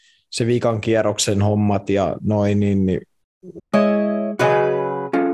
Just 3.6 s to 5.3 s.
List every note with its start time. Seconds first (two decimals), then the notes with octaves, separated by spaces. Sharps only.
3.74 G#3 E4 C#5 D#5
4.39 C#3 F#3 F#4 B4 D#5 G#5
5.13 C#4 F4 A4